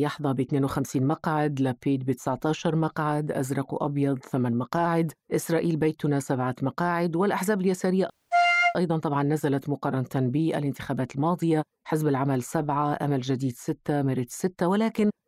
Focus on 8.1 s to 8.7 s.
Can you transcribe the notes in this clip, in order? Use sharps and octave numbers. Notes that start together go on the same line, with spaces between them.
F5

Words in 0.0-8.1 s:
يحظى ب 52 مقعد لابيد ب 19 مقعد أزرق وأبيض 8 مقاعد إسرائيل بيتنا سبعة مقاعد والأحزاب اليسارية